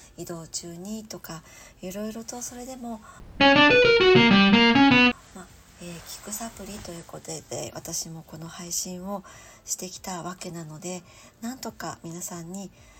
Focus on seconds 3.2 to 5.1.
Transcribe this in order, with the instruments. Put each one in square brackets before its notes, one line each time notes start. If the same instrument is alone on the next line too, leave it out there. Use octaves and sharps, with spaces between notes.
[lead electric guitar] C#4
D4
B4
A#4
F#4
A#3
G3
A#3
C#4
B3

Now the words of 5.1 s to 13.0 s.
まあえー、聞くサプリということで私もこの配信をしてきたわけなのでなんとか皆さんに、